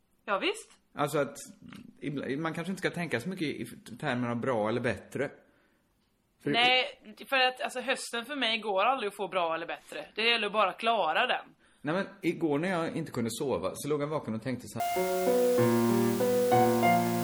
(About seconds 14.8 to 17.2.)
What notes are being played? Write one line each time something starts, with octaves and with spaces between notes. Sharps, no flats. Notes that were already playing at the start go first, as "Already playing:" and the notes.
Already playing: F5
F#3
B3
A#2
G3
B3
A#2 F#5
F3 F5